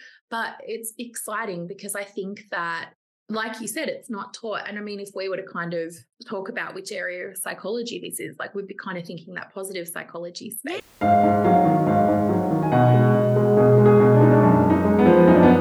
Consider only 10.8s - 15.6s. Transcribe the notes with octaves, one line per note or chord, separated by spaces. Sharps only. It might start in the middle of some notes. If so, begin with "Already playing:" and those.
G#2 F5
G#2
F#3 F5
D#3
G#2 F5
G#2
F#3
D#3
G#5
B2 F#5
G#3
B2
G#3
B2 G#4
G#3
G#4
B2
D4
G#3 D#4
D4
F#2 D4
F#2
D#4
G#3
B3
F3
F#2 D#4
D4
B3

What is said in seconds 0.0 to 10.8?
but it's exciting because I think that like you said, it's not taught. And I mean, if we were to kind of talk about which area of psychology this is, like we'd be kind of thinking that positive psychology space.